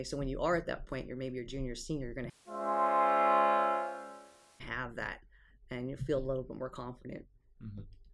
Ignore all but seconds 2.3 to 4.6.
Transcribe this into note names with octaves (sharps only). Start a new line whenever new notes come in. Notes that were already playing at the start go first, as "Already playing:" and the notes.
G#3 C#4 F4 C5 D5 E5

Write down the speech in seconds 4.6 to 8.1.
have that, and you feel a little bit more confident. Mhm.